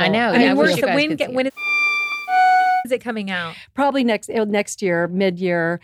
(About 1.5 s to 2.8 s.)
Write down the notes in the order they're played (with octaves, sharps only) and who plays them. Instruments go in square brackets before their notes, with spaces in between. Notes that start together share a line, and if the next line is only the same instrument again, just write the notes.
[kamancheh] D6
F#5